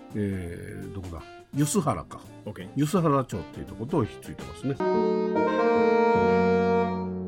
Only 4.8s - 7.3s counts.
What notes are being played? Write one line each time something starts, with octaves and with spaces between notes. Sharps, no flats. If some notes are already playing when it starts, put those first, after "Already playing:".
Already playing: F#3 D#4
A3
D#4 A#4
C5
A#3 A#4
A3
F#2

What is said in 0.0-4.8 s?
えー、どこだ？梼原か。Okay. 梼原町っていうところとひっついてますね。